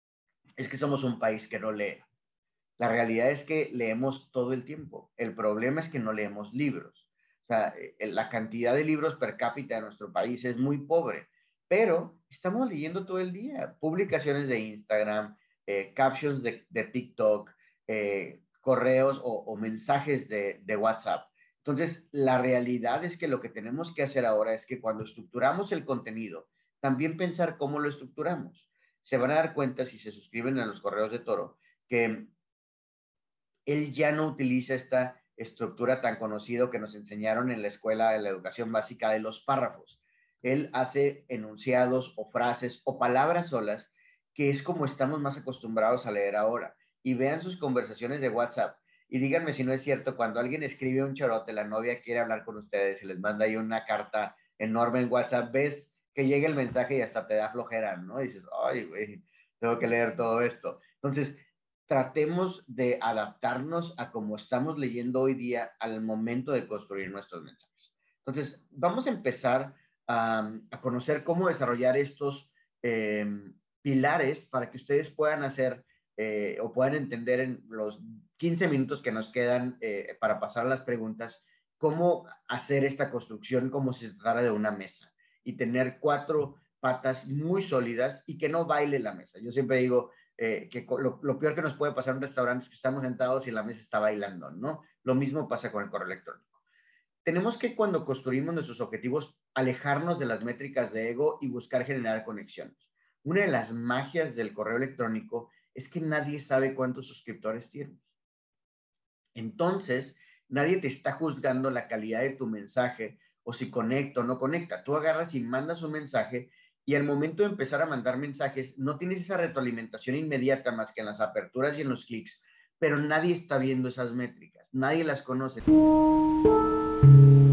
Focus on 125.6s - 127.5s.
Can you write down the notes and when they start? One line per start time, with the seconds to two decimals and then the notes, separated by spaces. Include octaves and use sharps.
125.68 D#4
126.45 A4
127.03 C#3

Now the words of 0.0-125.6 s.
es que somos un país que no lee. La realidad es que leemos todo el tiempo. El problema es que no leemos libros. O sea, eh, la cantidad de libros per cápita de nuestro país es muy pobre, pero estamos leyendo todo el día. Publicaciones de Instagram, eh, captions de, TikTok, correos o, mensajes de, de WhatsApp. Entonces, la realidad es que lo que tenemos que hacer ahora es que cuando estructuramos el contenido, también pensar cómo lo estructuramos. Se van a dar cuenta si se suscriben a los correos de Toro que él ya no utiliza esta estructura tan conocido que nos enseñaron en la escuela de la educación básica de los párrafos. Él hace enunciados o frases o palabras solas, que es como estamos más acostumbrados a leer ahora. Y vean sus conversaciones de WhatsApp y díganme si no es cierto, cuando alguien escribe un chorote, la novia quiere hablar con ustedes y les manda ahí una carta enorme en WhatsApp, ves que llega el mensaje y hasta te da flojera, ¿no? Y dices, ay, güey, tengo que leer todo esto. Entonces, tratemos de adaptarnos a cómo estamos leyendo hoy día al momento de construir nuestros mensajes. Entonces, vamos a empezar a, conocer cómo desarrollar estos em, pilares para que ustedes puedan hacer eh, o puedan entender en los 15 minutos que nos quedan eh, para pasar las preguntas, cómo hacer esta construcción como si se tratara de una mesa y tener cuatro patas muy sólidas y que no baile la mesa. Yo siempre digo eh, que lo, lo, peor que nos puede pasar en un restaurante es que estamos sentados y la mesa está bailando, ¿no? Lo mismo pasa con el correo electrónico. Tenemos que cuando construimos nuestros objetivos alejarnos de las métricas de ego y buscar generar conexiones. Una de las magias del correo electrónico es que nadie sabe cuántos suscriptores tienes. Entonces, nadie te está juzgando la calidad de tu mensaje o si conecta o no conecta. Tú agarras y mandas un mensaje y al momento de empezar a mandar mensajes, no tienes esa retroalimentación inmediata más que en las aperturas y en los clics, pero nadie está viendo esas métricas, nadie las conoce.